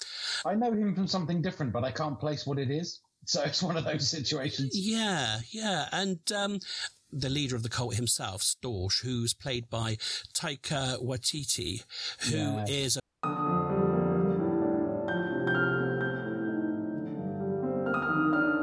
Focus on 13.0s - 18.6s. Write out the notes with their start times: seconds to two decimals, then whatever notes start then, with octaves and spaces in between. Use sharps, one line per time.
13.23 D3 D#6
13.46 F2
13.70 G3
13.93 A#3
14.16 G3
14.39 A2
14.62 D4
14.85 A2
15.08 F3 G6
15.31 C3
15.47 G6
15.54 A3 F6
15.78 C4
16.01 A3 G6
16.25 A2
16.47 D#4
16.71 A2
16.93 D3
17.17 G2
17.40 G3
17.63 C4
17.86 A#3 F6
17.94 D#6
18.02 F6
18.09 D#3
18.33 D4 F6